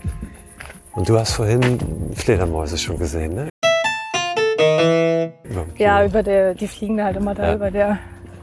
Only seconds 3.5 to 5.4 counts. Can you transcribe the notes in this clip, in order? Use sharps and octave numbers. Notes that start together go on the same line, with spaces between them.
E5
A5
F4
A4
D#3
E3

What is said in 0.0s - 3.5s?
Und du hast vorhin Fledermäuse schon gesehen, ne?